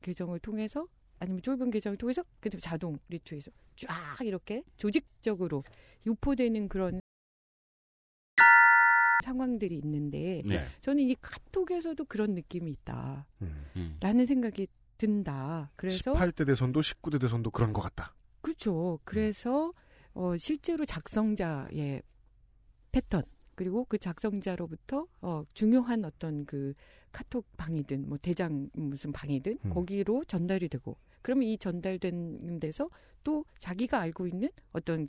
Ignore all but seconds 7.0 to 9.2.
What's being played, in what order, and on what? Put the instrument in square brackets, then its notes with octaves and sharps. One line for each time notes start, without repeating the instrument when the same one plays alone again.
[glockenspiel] A#5 F6 F#6 A6 B6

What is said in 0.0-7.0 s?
계정을 통해서 아니면 쫄병 계정을 통해서 그다음 자동 retweet을 쫙 이렇게 조직적으로 유포되는 그런